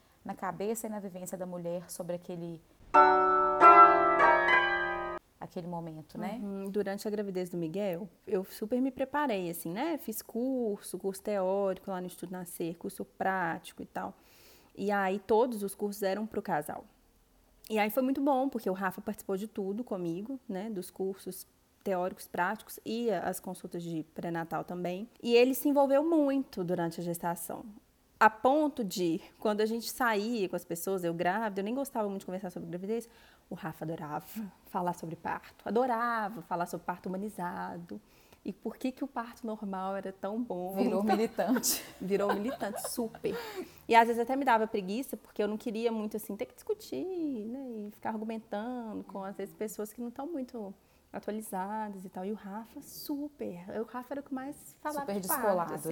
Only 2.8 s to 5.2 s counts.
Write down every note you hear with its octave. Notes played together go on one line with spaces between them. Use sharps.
F#3 D4 E6
F3 E4 G4 E5
C#5 D#5 G5 A#5
G5 B5